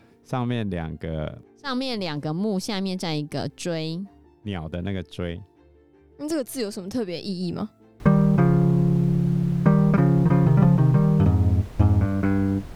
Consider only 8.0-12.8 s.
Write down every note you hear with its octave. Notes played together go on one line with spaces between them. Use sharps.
D#3 G3
C#3 F3
D#3 G3
G3
C#3 F3
D#3
C#3 F3
C3 D#3
G3
C#3 F3
C3 D#3
D#3 G3
G2
F2 G#2
F2 G#2
G2
G2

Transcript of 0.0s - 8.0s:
上面两个，上面两个木，下面再一个锥，鸟的那个锥。那这个字有什么特别意义吗？